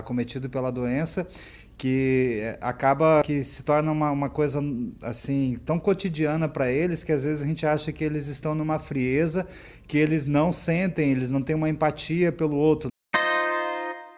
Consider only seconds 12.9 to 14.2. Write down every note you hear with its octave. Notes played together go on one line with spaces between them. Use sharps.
D#4 F4 C5 D#5